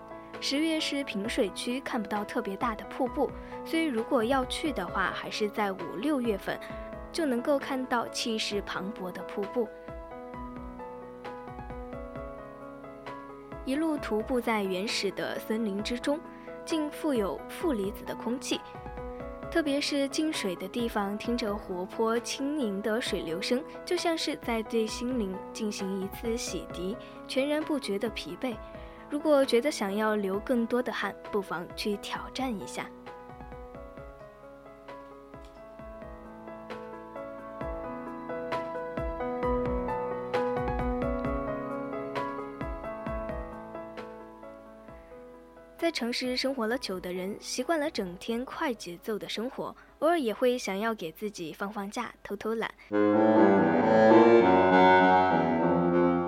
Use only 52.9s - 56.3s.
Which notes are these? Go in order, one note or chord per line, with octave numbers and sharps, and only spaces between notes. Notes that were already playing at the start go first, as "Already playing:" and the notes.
G#2
A2
G2
E2
A2
A#2
F#2
F#2
F#2
E2
F2
F2